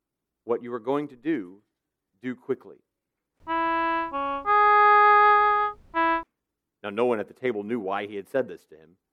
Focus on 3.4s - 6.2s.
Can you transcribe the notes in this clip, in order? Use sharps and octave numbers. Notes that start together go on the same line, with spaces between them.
E4
C#4
G#4
E4